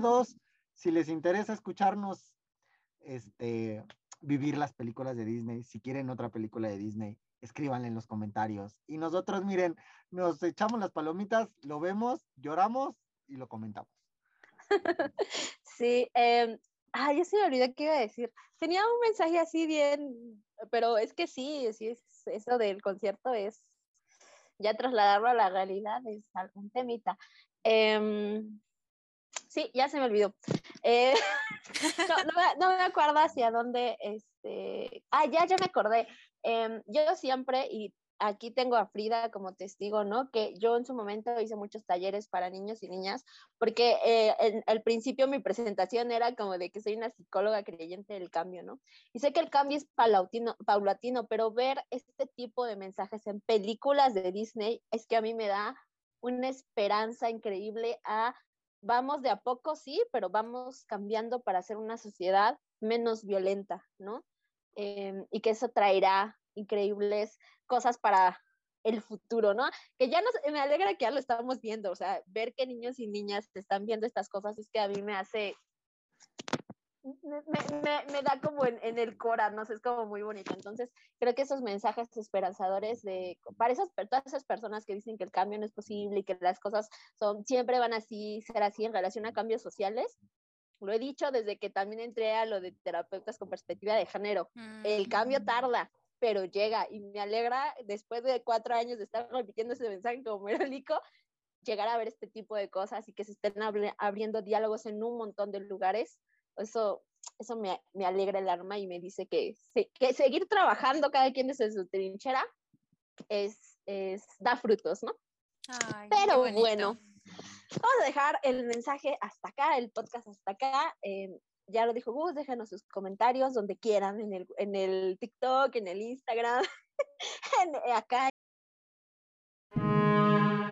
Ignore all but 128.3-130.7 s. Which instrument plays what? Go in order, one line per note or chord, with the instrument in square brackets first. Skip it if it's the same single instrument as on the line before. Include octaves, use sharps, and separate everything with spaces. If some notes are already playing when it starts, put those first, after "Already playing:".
[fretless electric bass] D3 D#3 A#3 [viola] G#3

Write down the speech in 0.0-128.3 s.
2, si les interesa escucharnos este, vivir las películas de Disney, si quieren otra película de Disney, escríbanle en los comentarios. Y nosotros, miren, nos echamos las palomitas, lo vemos, lloramos y lo comentamos. Sí, eh, ah, ya se me olvidó qué iba a decir. Tenía un mensaje así bien, pero es que sí, sí, es, eso del concierto es ya trasladarlo a la realidad, es algún temita. Eh, sí, ya se me olvidó. Eh, no, no, me, no, me, acuerdo hacia dónde, este, ah, ya, ya me acordé. Eh, yo siempre, y aquí tengo a Frida como testigo, ¿no? Que yo en su momento hice muchos talleres para niños y niñas, porque eh, en, al principio mi presentación era como de que soy una psicóloga creyente del cambio, ¿no? Y sé que el cambio es paulatino, paulatino, pero ver este tipo de mensajes en películas de Disney es que a mí me da una esperanza increíble a vamos de a poco, sí, pero vamos cambiando para hacer una sociedad menos violenta, ¿no? Eh, y que eso traerá increíbles cosas para el futuro, ¿no? Que ya nos, me alegra que ya lo estamos viendo, o sea, ver que niños y niñas están viendo estas cosas es que a mí me hace, me, me, me da como en, en, el cora, no sé, es como muy bonito. Entonces, creo que esos mensajes esperanzadores de, para esas, todas esas personas que dicen que el cambio no es posible y que las cosas son, siempre van así, ser así en relación a cambios sociales, lo he dicho desde que también entré a lo de terapeutas con perspectiva de género. Mm. El cambio tarda, pero llega y me alegra después de cuatro años de estar repitiendo ese mensaje como Merolico, llegar a ver este tipo de cosas y que se estén abriendo diálogos en un montón de lugares. Eso, eso me, me alegra el alma y me dice que, que seguir trabajando cada quien desde su trinchera es, es da frutos, ¿no? Ay, pero bueno, vamos a dejar el mensaje hasta acá, el podcast hasta acá. Eh, ya lo dijo Gus, déjenos sus comentarios donde quieran, en el, en el TikTok, en el Instagram, en, acá